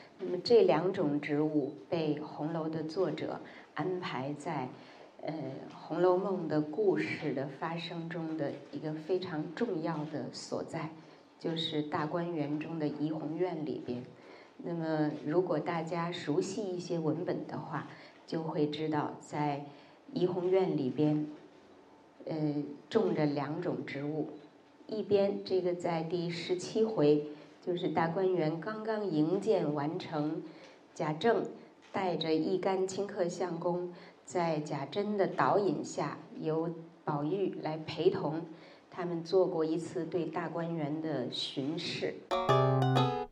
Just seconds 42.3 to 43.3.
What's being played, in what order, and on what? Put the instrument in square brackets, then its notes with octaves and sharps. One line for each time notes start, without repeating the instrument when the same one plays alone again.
[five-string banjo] F#3 A#3
[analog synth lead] C3 [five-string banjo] G#4 D5
[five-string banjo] F#5
B3 G#4 A4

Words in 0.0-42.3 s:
那么这两种植物被红楼的作者安排在呃《红楼梦》的故事的发生中的一个非常重要的所在。就是大观园中的怡红院里边，那么如果大家熟悉一些文本的话，就会知道在怡红院里边，呃，种着两种植物。一边这个在第十七回，就是大观园刚刚营建完成，贾政带着一干清客相公，在贾珍的导引下，由宝玉来陪同。他们做过一次对大观园的巡视，